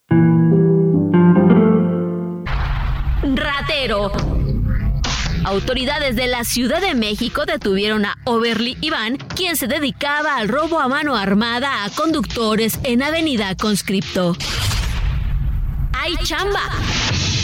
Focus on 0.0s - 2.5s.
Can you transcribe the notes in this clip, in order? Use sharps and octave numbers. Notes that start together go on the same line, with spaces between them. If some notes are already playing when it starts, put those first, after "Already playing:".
A#2 E3
G3
G2
F3
F3 G3
A#3
A3